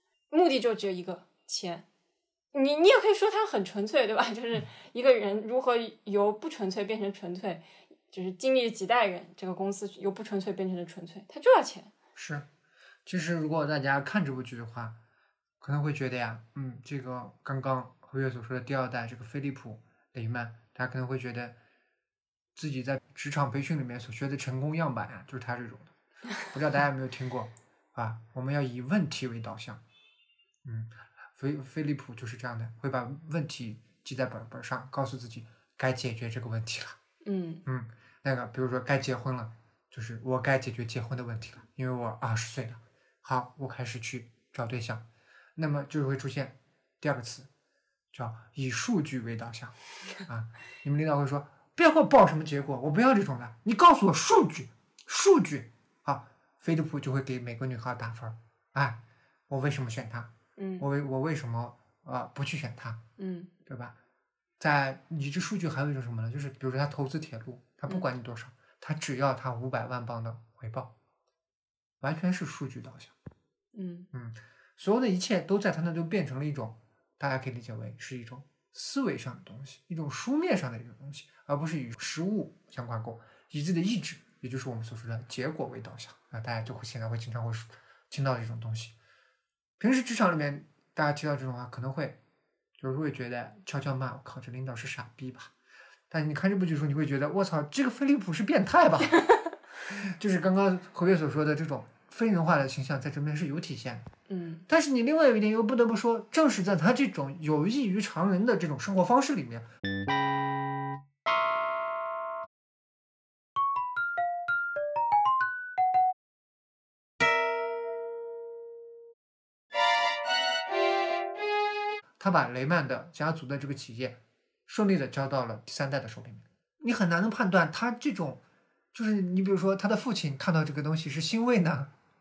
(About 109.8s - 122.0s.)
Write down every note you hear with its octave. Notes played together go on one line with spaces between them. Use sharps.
G2 A6
C#3 G5 B5 A#6
E5 A#5 C6 C#6 D#6 F6
C#6
B5
F6
F5
F6
D5
A#5
G#5
C6
F#6
F#5
F#5
A#4 E5
D5 F5 A#5 B5 A6
E5 F#5 A#5 F#6
F4 G4 D5 E5
G#4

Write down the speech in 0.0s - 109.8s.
目的就只有一个钱。你你也可以说他很纯粹，对吧？就是一个人如何由不纯粹变成纯粹，就是经历了几代人，这个公司由不纯粹变成了纯粹，他就要钱。是。其实如果大家看这部剧的话，可能会觉得呀，嗯，这个刚刚辉月所说的第二代这个飞利浦雷曼，大家可能会觉得自己在职场培训里面所学的成功样板啊，就是他这种的。不知道大家有没有听过啊？我们要以问题为导向，嗯，飞飞利浦就是这样的，会把问题记在本本上，告诉自己该解决这个问题了。嗯嗯，那个比如说该结婚了，就是我该解决结婚的问题了，因为我二十岁了。好，我开始去找对象，那么就会出现第二个词，叫以数据为导向啊。你们领导会说，不要给我报什么结果，我不要这种的，你告诉我数据，数据。好，飞利浦就会给每个女孩打分儿，哎，我为什么选她？嗯我为我为什么呃不去选它？嗯对吧？在你这数据还有一种什么呢？就是比如说他投资铁路，他不管你多少，他只要他五百万镑的回报，完全是数据导向。嗯所有的一切都在他那就变成了一种，大家可以理解为是一种思维上的东西，一种书面上的一种东西，而不是与实物相挂钩，以自己的意志，也就是我们所说的结果为导向。那大家就会现在会经常会听到这种东西。平时职场里面，大家提到这种话，可能会有时候会觉得悄悄骂：“我靠，这领导是傻逼吧？”但你看这部剧的时候，你会觉得我操，这个飞利浦是变态吧？就是刚刚何月所说的这种非人化的形象，在这边是有体现的。嗯但是你另外有一点又不得不说，正是在他这种有益于常人的这种生活方式里面，